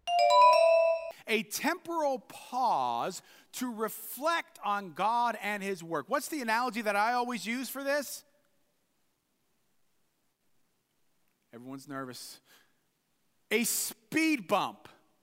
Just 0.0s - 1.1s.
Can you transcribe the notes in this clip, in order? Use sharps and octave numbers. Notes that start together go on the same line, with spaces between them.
F5
D5
B5
D#5
E5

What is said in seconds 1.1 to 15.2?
a temporal pause to reflect on God and His work. What's the analogy that I always use for this? Everyone's nervous. A speed bump.